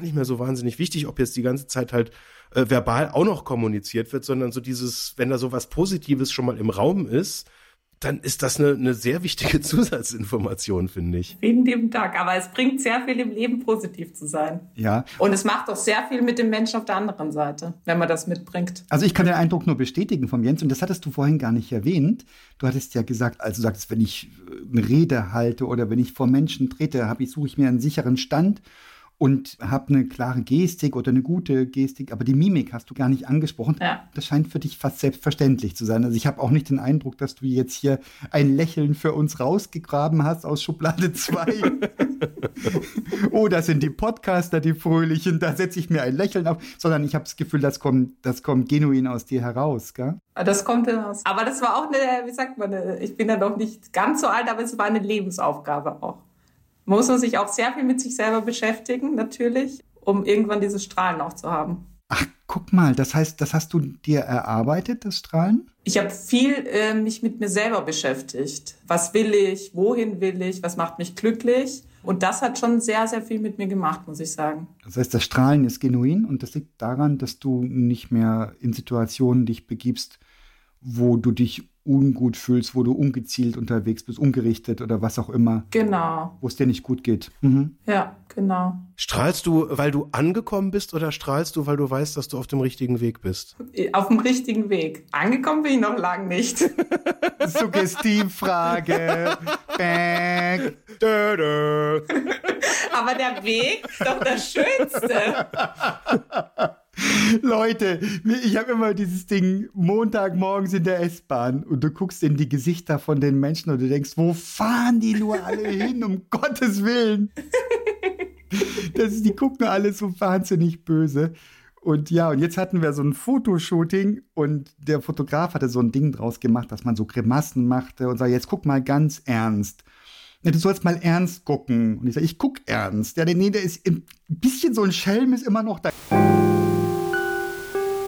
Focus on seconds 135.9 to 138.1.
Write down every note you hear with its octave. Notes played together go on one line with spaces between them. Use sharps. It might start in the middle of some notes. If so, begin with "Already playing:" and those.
G#2 E3 F#3 F4 G4 G5
F#6
G4